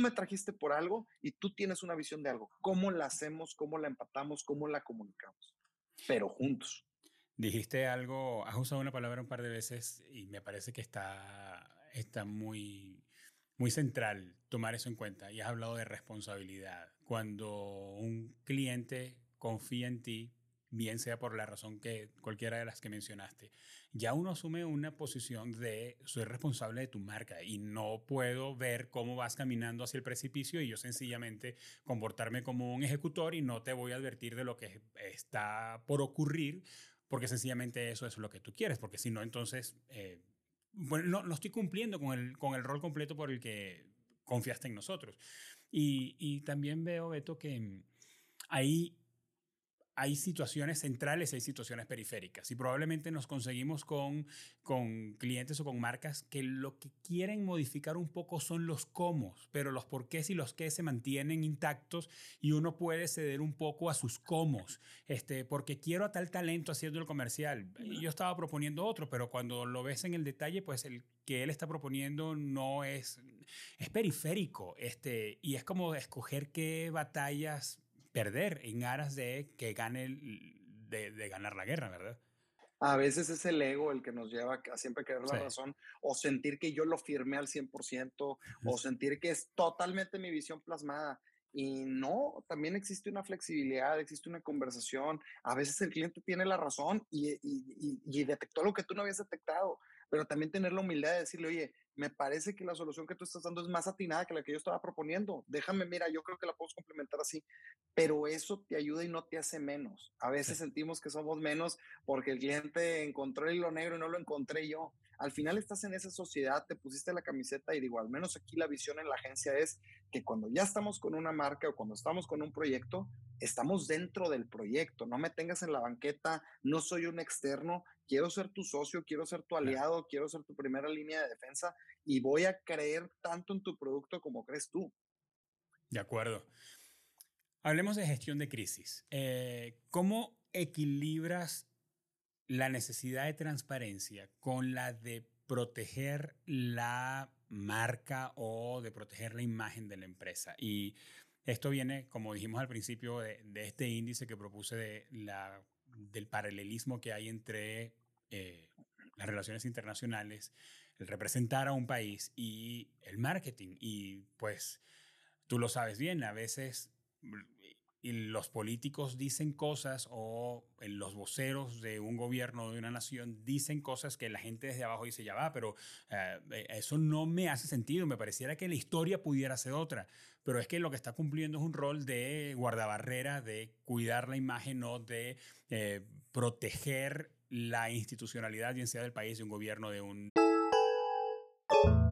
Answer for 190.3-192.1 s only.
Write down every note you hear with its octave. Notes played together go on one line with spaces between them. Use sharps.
E4 A4 G#5 E6
A4 B4 G5 G#5
G#4 A4 C#5 D5 A5
E2 A2